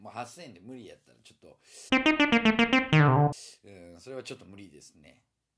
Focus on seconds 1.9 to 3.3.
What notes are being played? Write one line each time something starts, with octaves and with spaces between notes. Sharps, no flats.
C4
D#4
D4
A#3
A3
A#3
C4
D#3
D3
C3
D3